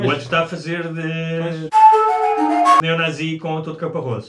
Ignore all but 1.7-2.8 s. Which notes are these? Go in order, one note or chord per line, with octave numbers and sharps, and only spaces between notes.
A5
A4
F#5
G#5
D#4
F5
C#6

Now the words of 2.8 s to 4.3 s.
neonazi com todo caparroso.